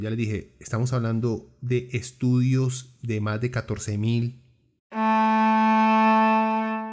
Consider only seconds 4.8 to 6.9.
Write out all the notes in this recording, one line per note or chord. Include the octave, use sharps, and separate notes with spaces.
A3